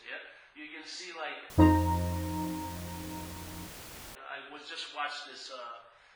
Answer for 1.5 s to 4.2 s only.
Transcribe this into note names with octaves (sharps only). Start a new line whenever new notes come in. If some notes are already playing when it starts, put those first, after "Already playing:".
F2 D#4 C5 A#5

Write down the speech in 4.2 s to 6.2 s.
I was just watched this, uh,